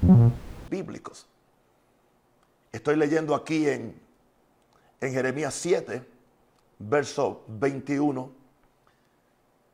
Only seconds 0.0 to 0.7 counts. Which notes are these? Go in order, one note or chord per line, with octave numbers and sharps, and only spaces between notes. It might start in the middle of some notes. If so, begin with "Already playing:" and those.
F2
F#3
A#2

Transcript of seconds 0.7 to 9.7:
bíblicos. Estoy leyendo aquí en, en Jeremías 7, verso 21.